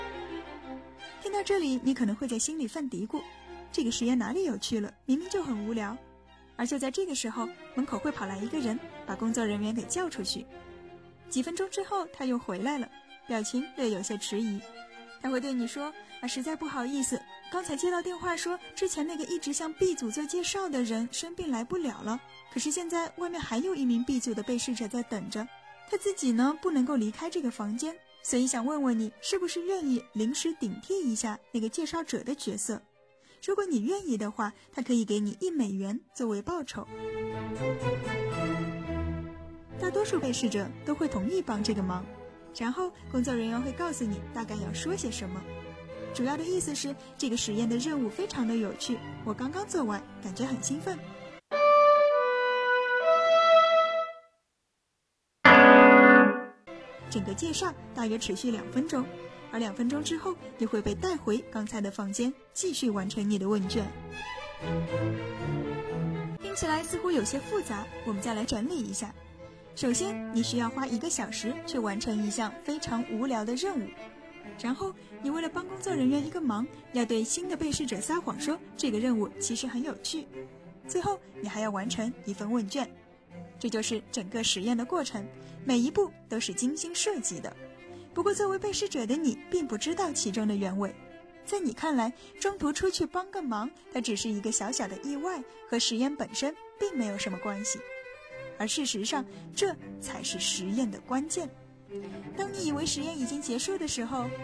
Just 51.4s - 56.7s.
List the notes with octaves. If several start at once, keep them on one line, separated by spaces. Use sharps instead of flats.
D5
B4
E5
G#3 B3 C#4 D4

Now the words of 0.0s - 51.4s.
听到这里，你可能会在心里犯嘀咕：这个实验哪里有趣了？明明就很无聊。而就在这个时候，门口会跑来一个人，把工作人员给叫出去。几分钟之后，他又回来了，表情略有些迟疑。他会对你说：“啊，实在不好意思，刚才接到电话说，之前那个一直向 B 组做介绍的人生病来不了了。可是现在外面还有一名 B 组的被试者在等着，他自己呢不能够离开这个房间，所以想问问你，是不是愿意临时顶替一下那个介绍者的角色？”如果你愿意的话，他可以给你一美元作为报酬。大多数被试者都会同意帮这个忙，然后工作人员会告诉你大概要说些什么。主要的意思是这个实验的任务非常的有趣，我刚刚做完，感觉很兴奋。